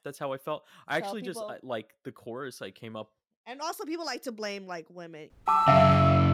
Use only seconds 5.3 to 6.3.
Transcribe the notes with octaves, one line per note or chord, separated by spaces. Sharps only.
A5 D6 E6
F#2 C#3 E5 F5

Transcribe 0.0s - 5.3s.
that's how i felt i actually just people- I, like the chorus i came up and also people like to blame like women,